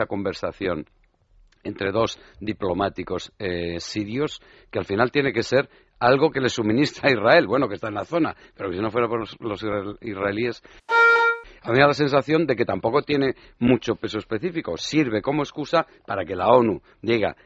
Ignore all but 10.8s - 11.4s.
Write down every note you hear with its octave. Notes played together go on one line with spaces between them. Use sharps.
A#4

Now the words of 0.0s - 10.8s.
conversación entre dos diplomáticos eh, sirios, que al final tiene que ser algo que le suministra a Israel, bueno, que está en la zona, pero que si no fuera por los, israelíes,